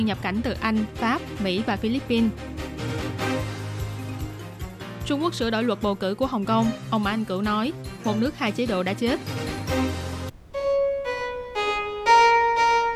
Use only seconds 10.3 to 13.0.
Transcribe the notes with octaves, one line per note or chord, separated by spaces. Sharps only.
C#5
B4
G#4
A#4
A#4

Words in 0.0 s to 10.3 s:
nhập cảnh từ Anh, Pháp, Mỹ và Philippines. Trung Quốc sửa đổi luật bầu cử của Hồng Kông, ông Anh Cửu nói, một nước hai chế độ đã chết.